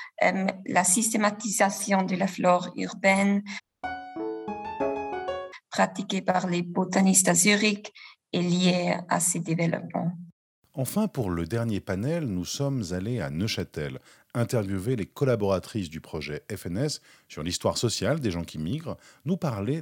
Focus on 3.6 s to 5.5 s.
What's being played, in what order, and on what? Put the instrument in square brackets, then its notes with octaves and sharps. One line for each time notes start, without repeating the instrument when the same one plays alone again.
[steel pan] C#4 [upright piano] F#5
[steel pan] E4 A4
[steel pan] G#3 [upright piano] G#5
[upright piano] A5
[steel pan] C#4 G#4 C#5 E5 [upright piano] G#5
[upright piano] G#5
[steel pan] F#4 [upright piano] F#5
[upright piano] C#5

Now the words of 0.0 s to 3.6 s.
euh, la systématisation de la flore urbaine